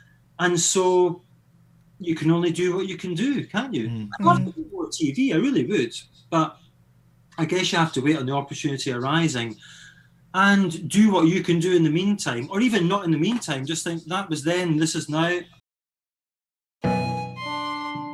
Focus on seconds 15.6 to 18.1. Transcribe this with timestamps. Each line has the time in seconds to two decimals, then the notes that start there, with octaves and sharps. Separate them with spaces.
16.84 F#2 B2 E3 G#5
17.38 D4 C6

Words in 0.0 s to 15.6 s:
And so you can only do what you can do, can't you? Mm. I'd love to do more TV, I really would. But I guess you have to wait on the opportunity arising and do what you can do in the meantime, or even not in the meantime, just think that was then, this is now,